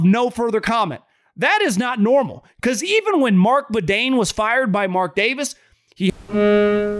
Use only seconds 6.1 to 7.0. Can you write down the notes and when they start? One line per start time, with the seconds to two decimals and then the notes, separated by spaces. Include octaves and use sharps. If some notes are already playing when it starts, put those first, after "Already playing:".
6.31 G#3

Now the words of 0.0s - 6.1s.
no further comment. That is not normal because even when Marc Badain was fired by Mark Davis, he